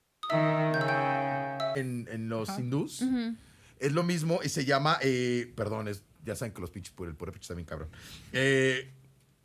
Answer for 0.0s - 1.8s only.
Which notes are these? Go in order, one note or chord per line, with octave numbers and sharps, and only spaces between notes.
D#6
D#3 E5 E6
C#3 G6
E6
G5 G6
E5 E6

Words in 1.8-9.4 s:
en, en los hindús. Es lo mismo y se llama, eh, perdón, es, ya saben que los pinches por el purépechas también cabrón. Eh,